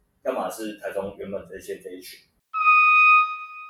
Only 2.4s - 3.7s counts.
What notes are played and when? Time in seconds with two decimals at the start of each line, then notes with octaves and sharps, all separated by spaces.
2.56 D#6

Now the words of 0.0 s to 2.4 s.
要么是台中原本这些这一群，